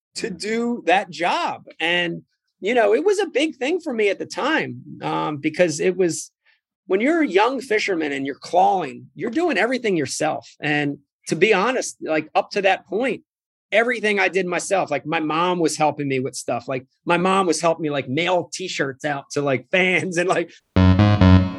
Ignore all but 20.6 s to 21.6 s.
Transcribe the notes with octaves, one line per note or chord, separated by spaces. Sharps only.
F#2
G#2
F#2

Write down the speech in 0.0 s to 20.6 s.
to do that job, and you know it was a big thing for me at the time um, because it was when you're a young fisherman and you're clawing, you're doing everything yourself. And to be honest, like up to that point, everything I did myself. Like my mom was helping me with stuff. Like my mom was helping me like mail t-shirts out to like fans and like